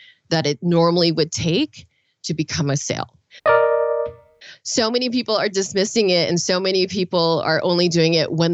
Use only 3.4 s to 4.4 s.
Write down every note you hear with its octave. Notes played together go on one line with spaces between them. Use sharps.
A#4 D5 D#5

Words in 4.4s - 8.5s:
so many people are dismissing it and so many people are only doing it when